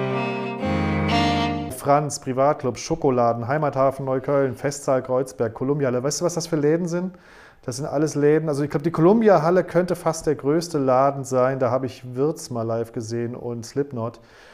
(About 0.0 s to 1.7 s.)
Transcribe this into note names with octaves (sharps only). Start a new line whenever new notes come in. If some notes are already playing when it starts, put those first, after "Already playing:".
Already playing: C3 G3
A#3
F2 D#3 G#3 C4
A#3 D4